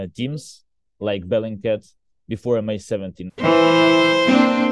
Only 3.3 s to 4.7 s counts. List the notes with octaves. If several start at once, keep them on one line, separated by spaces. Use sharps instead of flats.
E3 C5
A#3 C4 D4